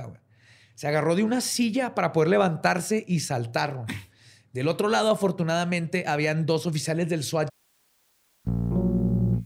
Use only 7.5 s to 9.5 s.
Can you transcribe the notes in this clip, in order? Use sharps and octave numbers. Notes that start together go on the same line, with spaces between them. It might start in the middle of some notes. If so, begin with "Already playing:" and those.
A#1
A#2 F#3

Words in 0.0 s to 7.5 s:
güey. Se agarró de una silla para poder levantarse y saltar. Del otro lado, afortunadamente, habían dos oficiales del SWAT